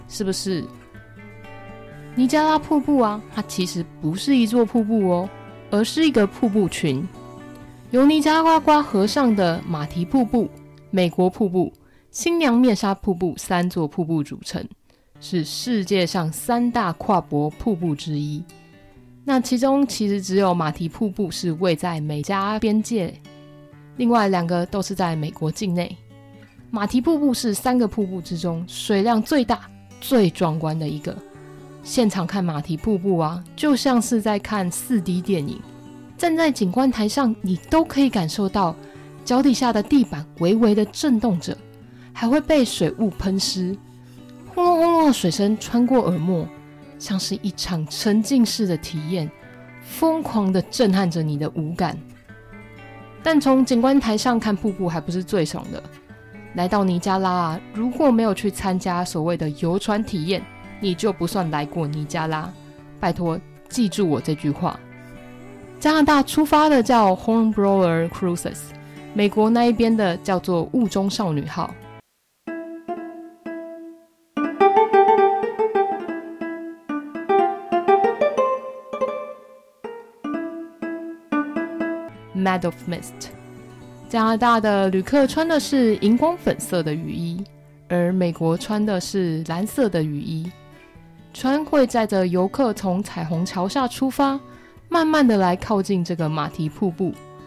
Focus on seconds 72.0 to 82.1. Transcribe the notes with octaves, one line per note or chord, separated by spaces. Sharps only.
E4
F4
E4
E4
D4
E4
G4
A4
G4
A4
G4
A#4
A4
G4
E4
F4
E4
E4
D4
E4
G4
F4
F4
G4
A#4
D5
C5
D5
C5
D5
A#4
D4
E4
E4
D4
E4
E4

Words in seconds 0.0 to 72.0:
是不是？尼加拉瀑布啊，它其实不是一座瀑布哦，而是一个瀑布群。由尼加拉瓜河上的马蹄瀑布、美国瀑布、新娘面纱瀑布三座瀑布组成，是世界上三大跨国瀑布之一。那其中其实只有马蹄瀑布是位在美加边界，另外两个都是在美国境内。马蹄瀑布是三个瀑布之中水量最大、最壮观的一个。现场看马蹄瀑布啊，就像是在看 4D 电影。站在景观台上，你都可以感受到脚底下的地板微微的震动着，还会被水雾喷湿，轰隆轰隆的水声穿过耳膜，像是一场沉浸式的体验，疯狂的震撼着你的五感。但从景观台上看瀑布还不是最爽的，来到尼加拉啊，如果没有去参加所谓的游船体验，你就不算来过尼加拉。拜托，记住我这句话。加拿大出发的叫 Hornblower Cruises，美国那一边的叫做雾中少女号